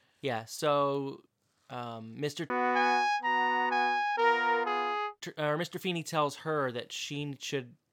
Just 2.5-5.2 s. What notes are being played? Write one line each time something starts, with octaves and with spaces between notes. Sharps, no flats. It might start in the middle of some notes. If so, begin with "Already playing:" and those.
Already playing: B3 F#4
G#5
B3 F#4 A#5
G#5
B3 F4 A#4
G#4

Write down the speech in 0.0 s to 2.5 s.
Yeah. So, um, Mr.